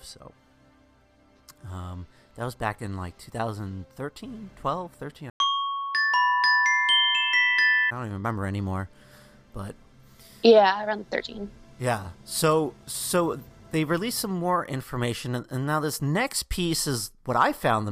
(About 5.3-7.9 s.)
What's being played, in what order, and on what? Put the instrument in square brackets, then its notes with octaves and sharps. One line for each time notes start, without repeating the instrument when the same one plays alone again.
[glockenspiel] C#6
A6
B5
A6
C7
G7
E7
B6
A6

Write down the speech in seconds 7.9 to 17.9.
I don't even remember anymore. But Yeah, around 13. yeah. So so they released some more information, and, now this next piece is what I found the